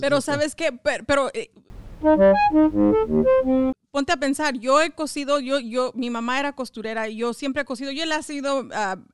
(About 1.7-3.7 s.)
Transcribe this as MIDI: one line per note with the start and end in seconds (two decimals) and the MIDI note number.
2.03 2.14 63
2.17 2.31 55
2.34 2.47 80
2.53 2.66 63
2.69 2.90 44
2.91 3.02 69
3.03 3.21 39
3.25 3.40 72
3.44 3.70 60